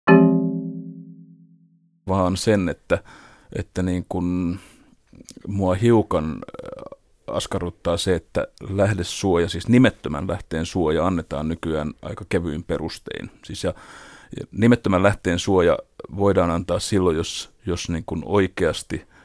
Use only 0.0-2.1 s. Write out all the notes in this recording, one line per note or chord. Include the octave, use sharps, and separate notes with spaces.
E3 F3 G#3 C4 G4